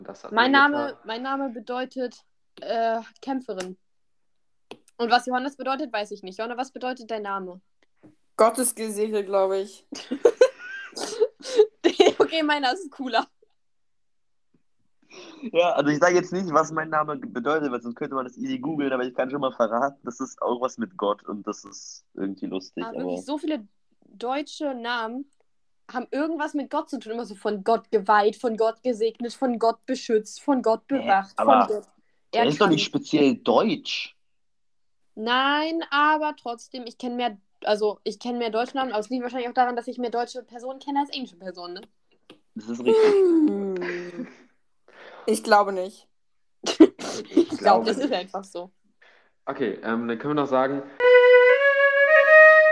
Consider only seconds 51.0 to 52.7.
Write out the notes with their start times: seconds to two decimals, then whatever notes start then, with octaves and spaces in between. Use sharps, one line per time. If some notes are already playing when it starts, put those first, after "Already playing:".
Already playing: B4
51.49 C#5
52.07 D#5
52.16 C#5
52.25 D#5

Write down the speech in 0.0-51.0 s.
Das hat Mein Name, getan. mein Name bedeutet äh, Kämpferin. Und was Johannes bedeutet, weiß ich nicht. Johanna, was bedeutet dein Name? Gottes gesegnet, glaube ich. okay, meiner ist cooler. Ja, also ich sage jetzt nicht, was mein Name bedeutet, weil sonst könnte man das easy googeln, aber ich kann schon mal verraten, das ist auch was mit Gott und das ist irgendwie lustig. Aber Aber wirklich so viele deutsche Namen haben irgendwas mit Gott zu tun. Immer so von Gott geweiht, von Gott gesegnet, von Gott beschützt, von Gott bewacht, aber von Gott. der ist doch nicht speziell deutsch. Nein, aber trotzdem, ich kenne mehr, also ich kenne mehr deutsche Namen, aber es liegt wahrscheinlich auch daran, dass ich mehr deutsche Personen kenne als englische Personen. Ne? Das ist richtig. Hm. Ich glaube nicht. Ich glaube, das ist einfach so. Okay, ähm, dann können wir noch sagen,